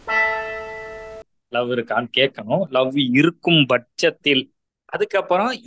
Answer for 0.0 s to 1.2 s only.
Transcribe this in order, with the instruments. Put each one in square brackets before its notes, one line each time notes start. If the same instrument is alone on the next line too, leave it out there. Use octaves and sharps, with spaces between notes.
[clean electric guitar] A4 E5 A5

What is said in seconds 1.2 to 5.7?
லவ் இருக்கான்னு கேட்கணும். லவ் இருக்கும் பட்சத்தில். அதுக்கப்புறம்